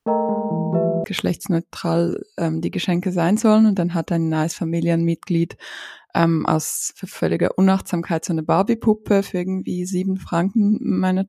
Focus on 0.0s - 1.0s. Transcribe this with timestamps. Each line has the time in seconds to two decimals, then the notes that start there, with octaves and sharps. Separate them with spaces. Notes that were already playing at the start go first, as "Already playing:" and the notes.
0.06 A3 A#4 D#5 G5 A#5
0.29 G#3
0.50 E3
0.72 F3 G4 B4 E5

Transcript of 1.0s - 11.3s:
geschlechtsneutral ähm, die Geschenke sein sollen. Und dann hat ein neues Familienmitglied ähm, aus völliger Unachtsamkeit so eine Barbie-Puppe für irgendwie sieben Franken meiner